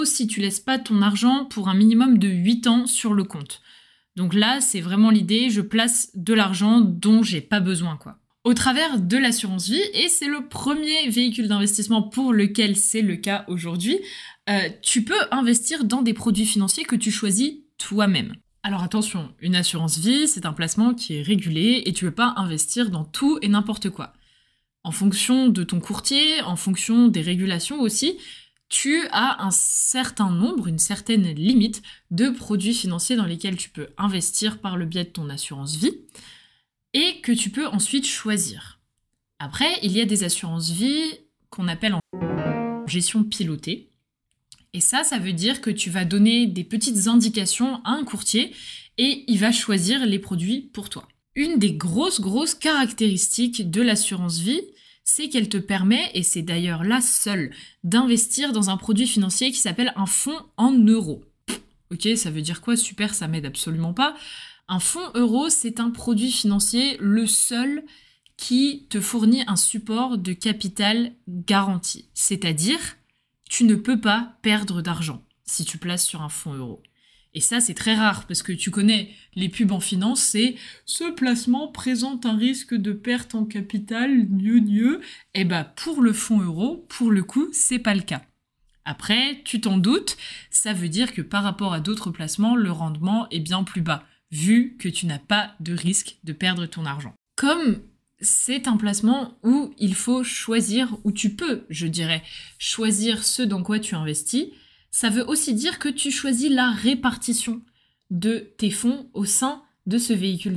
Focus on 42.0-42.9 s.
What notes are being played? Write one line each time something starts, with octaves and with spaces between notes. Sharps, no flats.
F#3
E3
D3
D#3
A#3